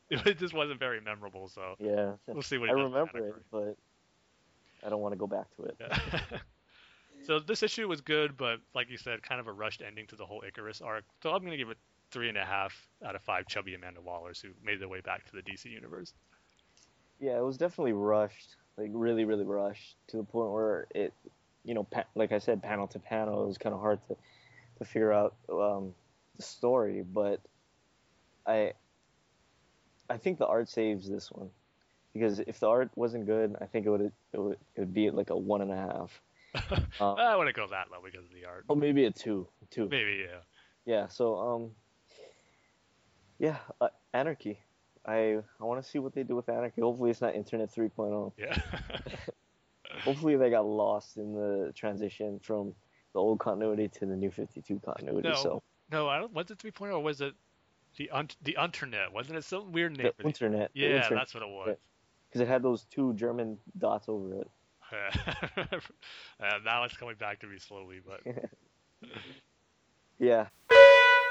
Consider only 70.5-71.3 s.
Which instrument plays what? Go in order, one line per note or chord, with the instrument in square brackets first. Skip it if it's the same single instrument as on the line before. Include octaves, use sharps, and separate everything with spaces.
[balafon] A#4 C#5 [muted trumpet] B4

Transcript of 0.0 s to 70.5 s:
It just wasn't very memorable. So Yeah. we'll see what I does remember it, but I don't want to go back to it. Yeah. so this issue was good, but like you said, kind of a rushed ending to the whole Icarus arc. So I'm going to give it three and a half out of five chubby Amanda Wallers who made their way back to the DC universe. Yeah, it was definitely rushed, like really, really rushed to the point where it, you know, pa- like I said, panel to panel, it was kind of hard to to figure out um, the story. But I, I think the art saves this one because if the art wasn't good, I think it would it would it would be like a one and a half. Uh, I wouldn't go that low because of the art. Oh, maybe a two, two. Maybe, yeah. Yeah. So um, yeah, uh, Anarchy. I I want to see what they do with Anarchy. Hopefully, it's not Internet 3.0. Yeah. Hopefully, they got lost in the transition from the old continuity to the new 52 continuity. no, So no, I don't. Was it 3.0 or was it the un- the internet? Wasn't it some weird name? the internet. the yeah, internet, that's what it was. because it had those two German dots over it. uh, now it's coming back to me slowly, but Yeah.